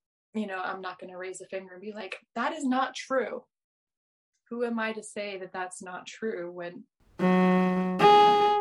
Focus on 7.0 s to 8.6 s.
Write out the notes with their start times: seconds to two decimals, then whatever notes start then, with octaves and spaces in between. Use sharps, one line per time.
7.20 F#3
7.99 G#4